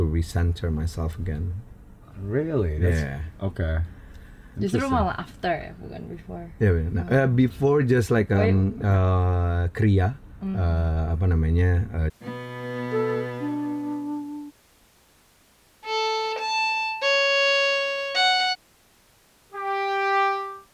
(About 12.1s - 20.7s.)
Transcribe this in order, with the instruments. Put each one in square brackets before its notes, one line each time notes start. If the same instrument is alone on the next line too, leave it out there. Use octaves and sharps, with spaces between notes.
[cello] B2 B3
[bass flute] A4
D4
[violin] A4
A5
C#5
F#5
[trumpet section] G4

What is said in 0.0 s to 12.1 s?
recenter myself again. Really? That's, yeah. Okay. Justru malah after ya, bukan before. Yeah, yeah. Nah, uh, before just like um, uh, kriya, uh, apa namanya, uh,